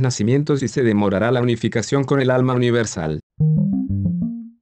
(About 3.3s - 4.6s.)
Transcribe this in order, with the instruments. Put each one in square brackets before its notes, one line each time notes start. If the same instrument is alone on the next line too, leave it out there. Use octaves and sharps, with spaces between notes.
[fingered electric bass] D#3
G3
C4
G2
F3
A#3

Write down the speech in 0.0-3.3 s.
nacimientos y se demorará la unificación con el alma universal.